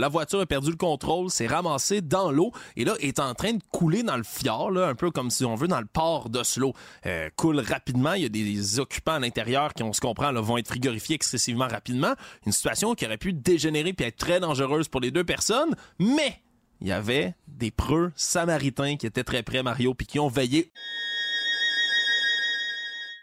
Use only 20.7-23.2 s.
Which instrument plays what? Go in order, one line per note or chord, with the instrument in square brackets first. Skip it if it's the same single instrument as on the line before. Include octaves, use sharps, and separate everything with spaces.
[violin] G#6 A#6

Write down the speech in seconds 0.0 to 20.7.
La voiture a perdu le contrôle, s'est ramassée dans l'eau et là, est en train de couler dans le fjord, là, un peu comme si on veut dans le port d'Oslo. Euh, coule rapidement. Il y a des occupants à l'intérieur qui, ont se vont être frigorifiés excessivement rapidement. Une situation qui aurait pu dégénérer puis être très dangereuse pour les deux personnes, mais il y avait des preux samaritains qui étaient très près, Mario, puis qui ont veillé